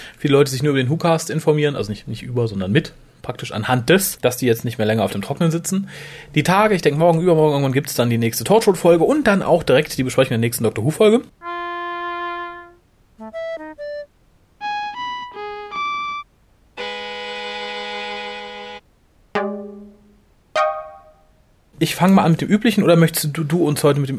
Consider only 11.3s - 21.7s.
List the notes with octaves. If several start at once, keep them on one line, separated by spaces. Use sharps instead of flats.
F4
A3
E5
D#4
D5
G#5
B5
G#4
D6
G#3 B4
G#3 G4 D5
D#5 F5 G5 C#6 D#6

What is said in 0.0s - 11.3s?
Viele Leute sich nur über den WhoCast informieren, also nicht, nicht über, sondern mit. Praktisch anhand des, dass die jetzt nicht mehr länger auf dem Trocknen sitzen. Die Tage, ich denke morgen, übermorgen irgendwann gibt es dann die nächste Torchwood-Folge und dann auch direkt die Besprechung der nächsten Doctor Who-Folge.